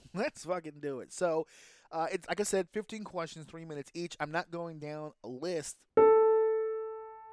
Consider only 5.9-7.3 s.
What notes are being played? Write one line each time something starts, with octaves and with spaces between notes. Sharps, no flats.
A4